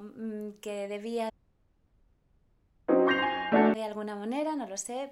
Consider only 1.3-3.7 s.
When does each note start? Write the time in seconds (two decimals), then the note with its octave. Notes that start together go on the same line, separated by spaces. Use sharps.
2.88 F#3 C4 C#4 D#4
3.06 C6 C#6 G6 A#6 C7 F7
3.22 G#5
3.52 A3 D4 F#4 A4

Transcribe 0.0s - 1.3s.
mm, que debía